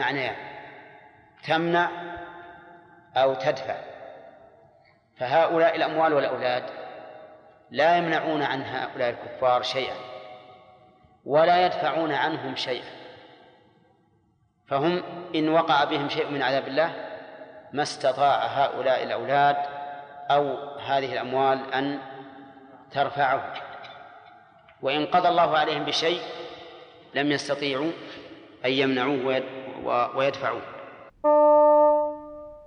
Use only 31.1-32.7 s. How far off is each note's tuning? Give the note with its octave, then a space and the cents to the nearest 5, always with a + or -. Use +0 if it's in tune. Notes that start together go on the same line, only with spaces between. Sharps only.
D4 +30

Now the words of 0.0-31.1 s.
معنيان تمنع أو تدفع. فهؤلاء الأموال والأولاد لا يمنعون عن هؤلاء الكفار شيئا ولا يدفعون عنهم شيئا. فهم إن وقع بهم شيء من عذاب الله ما استطاع هؤلاء الأولاد أو هذه الأموال أن ترفعه. وإن قضى الله عليهم بشيء لم يستطيعوا أن يمنعوه ويدفعوه.